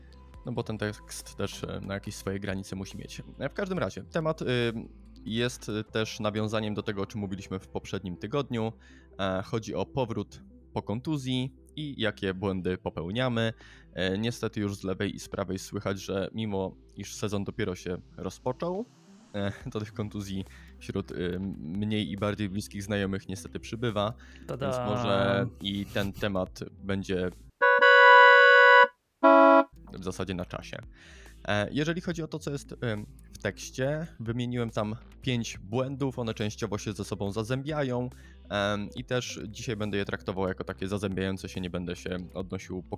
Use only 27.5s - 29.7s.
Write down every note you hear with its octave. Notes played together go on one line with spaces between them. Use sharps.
B4 C#5
B4 C#5 B5
C#4 E4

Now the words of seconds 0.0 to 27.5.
No bo ten tekst też na jakieś swoje granice musi mieć. W każdym razie, temat jest też nawiązaniem do tego, o czym mówiliśmy w poprzednim tygodniu. Chodzi o powrót po kontuzji i jakie błędy popełniamy. E, Niestety już z lewej i z prawej słychać, że mimo iż sezon dopiero się rozpoczął, e, to tych kontuzji wśród y, mniej i bardziej bliskich znajomych niestety przybywa. Tada! Więc może i ten temat będzie